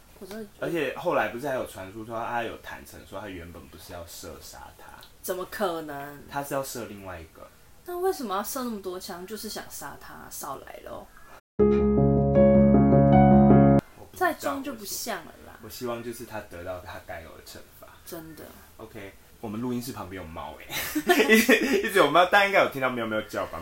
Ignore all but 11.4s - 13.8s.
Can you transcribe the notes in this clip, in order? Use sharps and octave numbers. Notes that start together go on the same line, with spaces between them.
C#2 G#4
C#2
C#3
C#3
C#2 C#5
C#2
C#3
C#3
C#2 F#5
C#2
C#3